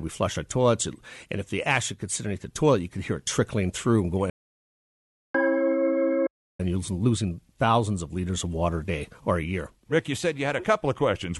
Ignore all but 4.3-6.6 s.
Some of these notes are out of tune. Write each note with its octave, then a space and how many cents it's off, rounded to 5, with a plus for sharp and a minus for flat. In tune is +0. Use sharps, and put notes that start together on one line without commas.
C4 +40 E4 +0 C#5 -40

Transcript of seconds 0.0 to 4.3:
We flush our toilets, and if the ash sit underneath the toilet, you could hear it trickling through and going,